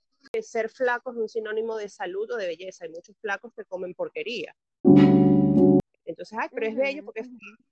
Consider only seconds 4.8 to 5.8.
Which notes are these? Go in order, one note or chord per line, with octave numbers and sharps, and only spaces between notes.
D2 D3 G3 C#4 F#4
D3 G3 C#4 F#4